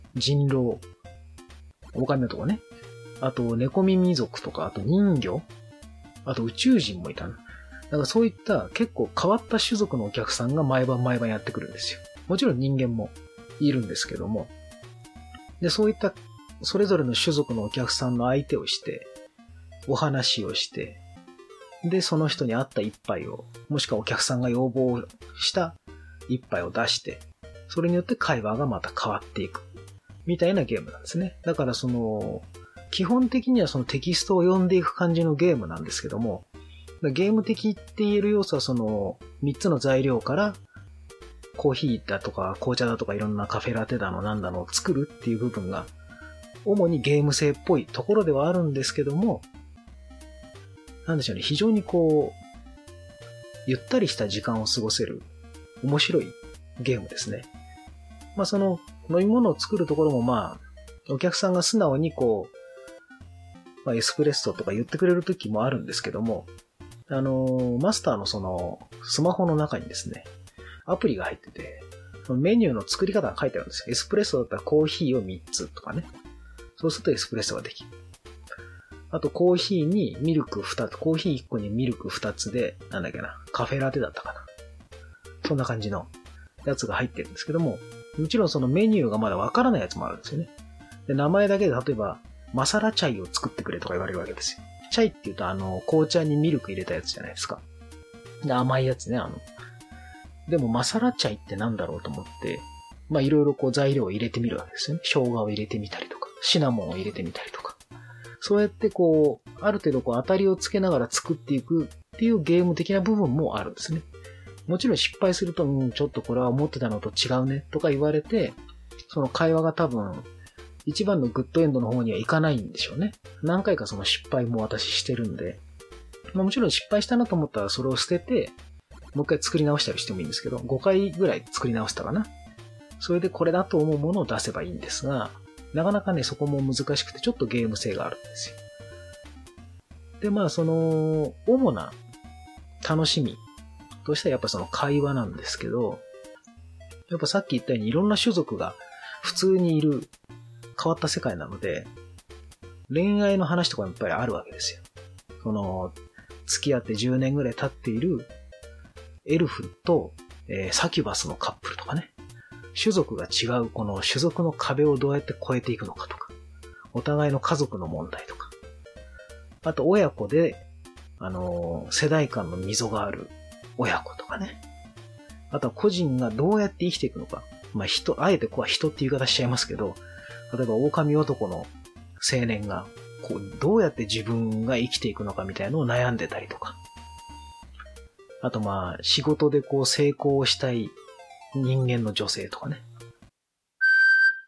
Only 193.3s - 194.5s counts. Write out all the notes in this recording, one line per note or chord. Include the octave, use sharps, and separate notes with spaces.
G6